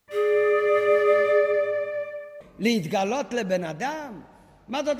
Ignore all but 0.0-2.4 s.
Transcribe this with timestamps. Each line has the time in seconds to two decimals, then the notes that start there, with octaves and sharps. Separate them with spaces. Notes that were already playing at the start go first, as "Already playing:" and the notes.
0.12 G#4 D5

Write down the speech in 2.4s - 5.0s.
להתגלות לבן אדם? מה זאת